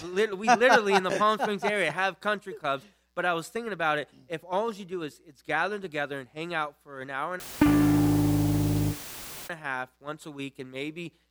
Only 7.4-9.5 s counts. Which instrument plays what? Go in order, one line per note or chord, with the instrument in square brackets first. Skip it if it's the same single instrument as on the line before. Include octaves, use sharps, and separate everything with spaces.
[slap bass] G#1 D4